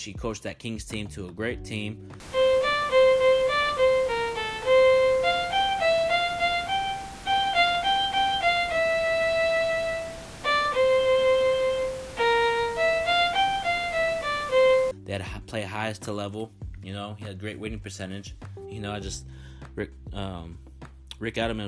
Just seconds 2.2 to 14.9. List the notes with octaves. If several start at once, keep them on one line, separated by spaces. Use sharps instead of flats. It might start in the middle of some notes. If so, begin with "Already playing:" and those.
C5
D5
C5
C5
D5
C5
A#4
A4
C5
F5
G5
E5
F5
F5
G5
G5
F5
G5
G5
F5
E5
D5
C5
A#4
E5
F5
G5
F5
E5
D5
C5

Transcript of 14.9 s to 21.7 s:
They had to play highest to level. You know, he had a great winning percentage. You know, I just Rick um, Rick Adelman